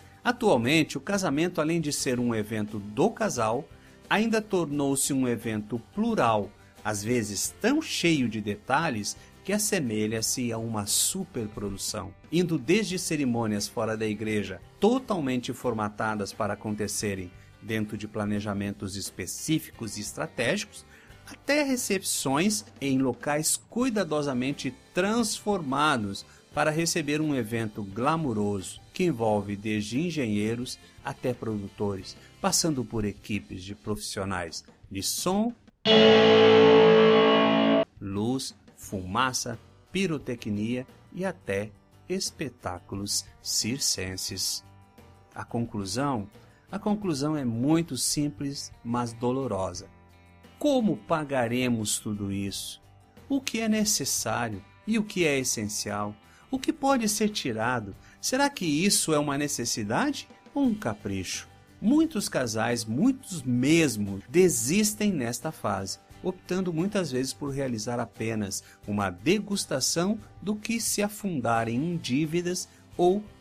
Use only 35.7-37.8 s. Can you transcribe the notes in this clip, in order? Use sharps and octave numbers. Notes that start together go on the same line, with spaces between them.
A3 C#4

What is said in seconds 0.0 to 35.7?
Atualmente, o casamento, além de ser um evento do casal, ainda tornou-se um evento plural, às vezes tão cheio de detalhes que assemelha-se a uma superprodução, indo desde cerimônias fora da igreja, totalmente formatadas para acontecerem dentro de planejamentos específicos e estratégicos, até recepções em locais cuidadosamente transformados para receber um evento glamuroso que envolve desde engenheiros até produtores, passando por equipes de profissionais de som,